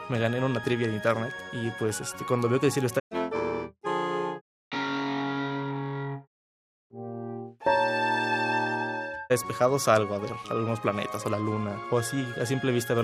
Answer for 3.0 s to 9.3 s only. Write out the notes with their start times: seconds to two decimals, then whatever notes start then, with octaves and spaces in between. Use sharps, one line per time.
3.12 F2 A3
3.32 E2 A#2 G3 A4 D5
3.84 D3 F3 G#4
4.73 C#3 A#4
6.92 A#2 G4
7.66 A#2 D#4 G4 C#5 A5 A#5 G6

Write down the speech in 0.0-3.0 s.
me gané en una trivia de internet, y pues este, cuando veo que cielo está